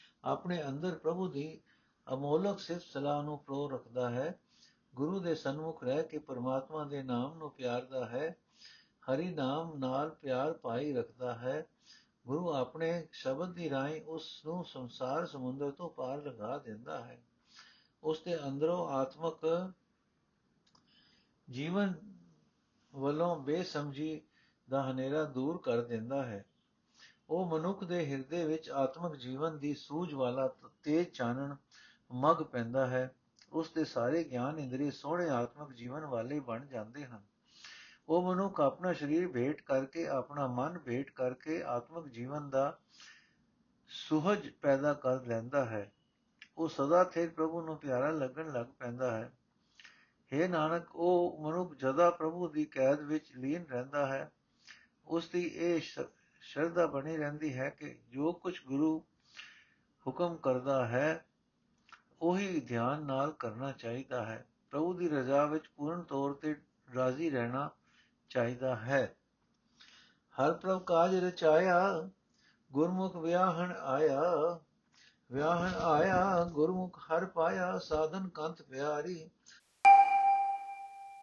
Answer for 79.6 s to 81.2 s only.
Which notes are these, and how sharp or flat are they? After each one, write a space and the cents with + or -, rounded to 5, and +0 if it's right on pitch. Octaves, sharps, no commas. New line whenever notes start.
G5 +15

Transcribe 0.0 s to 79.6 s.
ਆਪਣੇ ਅੰਦਰ ਪ੍ਰਭੂ ਦੀ ਅਮੋਲਕ ਸਿਫਤ ਸਲਾਹ ਨੂੰ ਪ੍ਰੋ ਰੱਖਦਾ ਹੈ, ਗੁਰੂ ਦੇ ਸਨਮੁਖ ਰਹਿ ਕੇ ਪਰਮਾਤਮਾ ਦੇ ਨਾਮ ਨੂੰ ਪਿਆਰਦਾ ਹੈ, ਹਰੀ ਨਾਮ ਨਾਲ ਪਿਆਰ ਪਾਈ ਰੱਖਦਾ ਹੈ, ਗੁਰੂ ਆਪਣੇ ਸ਼ਬਦ ਦੀ ਰਾਹੀਂ ਉਸ ਨੂੰ ਸੰਸਾਰ ਸਮੁੰਦਰ ਤੋਂ ਪਾਰ ਲਗਾ ਦਿੰਦਾ ਹੈ। ਉਸ ਦੇ ਅੰਦਰੋਂ ਆਤਮਕ ਜੀਵਨ ਵੱਲੋਂ ਬੇਸਮਝੀ ਦਾ ਹਨੇਰਾ ਦੂਰ ਕਰ ਦਿੰਦਾ ਹੈ। ਉਹ ਮਨੁੱਖ ਦੇ ਹਿਰਦੇ ਵਿੱਚ ਆਤਮਿਕ ਜੀਵਨ ਦੀ ਸੂਝ ਵਾਲਾ ਤੇਜ ਚਾਨਣ ਮਗ ਪੈਂਦਾ ਹੈ। ਉਸ ਦੇ ਸਾਰੇ ਗਿਆਨ ਇੰਦਰੀ ਸੋਹਣੇ ਆਤਮਿਕ ਜੀਵਨ ਵਾਲੇ ਬਣ ਜਾਂਦੇ ਹਨ। ਉਹ ਮਨੁੱਖ ਆਪਣਾ ਸਰੀਰ ਭੇਟ ਕਰਕੇ, ਆਪਣਾ ਮਨ ਭੇਟ ਕਰਕੇ ਆਤਮਿਕ ਜੀਵਨ ਦਾ ਸੁਹਜ ਪੈਦਾ ਕਰ ਲੈਂਦਾ ਹੈ। ਉਹ ਸਦਾ ਥੇ ਪ੍ਰਭੂ ਨੂੰ ਪਿਆਰਾ ਲੱਗਣ ਲੱਗ ਪੈਂਦਾ ਹੈ। हे ਨਾਨਕ, ਉਹ ਮਨੁੱਖ ਜਦਾ ਪ੍ਰਭੂ ਦੀ ਕੈਦ ਵਿੱਚ ਲੀਨ ਰਹਿੰਦਾ ਹੈ। ਉਸ ਦੀ ਇਹ ਸ਼ਰਧਾ ਬਣੀ ਰਹਿੰਦੀ ਹੈ ਕਿ ਜੋ ਕੁਝ ਗੁਰੂ ਹੁਕਮ ਕਰਦਾ ਹੈ, ਉਹੀ ਧਿਆਨ ਨਾਲ ਕਰਨਾ ਚਾਹੀਦਾ ਹੈ। ਪ੍ਰਭੂ ਦੀ ਰਜ਼ਾ ਵਿੱਚ ਪੂਰਨ ਤੌਰ ਤੇ ਰਾਜ਼ੀ ਰਹਿਣਾ ਚਾਹੀਦਾ ਹੈ। ਹਰ ਪ੍ਰਭ ਕਾਜ ਰਚਾਇਆ, ਗੁਰਮੁਖ ਵਿਆਹਣ ਆਇਆ। ਵਿਆਹਣ ਆਇਆ, ਗੁਰਮੁਖ ਹਰ ਪਾਇਆ, ਸਾਧਨ ਕੰਤ ਪਿਆਰੀ।